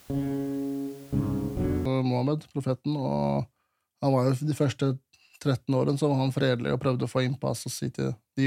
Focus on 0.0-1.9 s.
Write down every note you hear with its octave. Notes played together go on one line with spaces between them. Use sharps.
C#3
C2 G#2 C#3
F2 B2 D3 F#3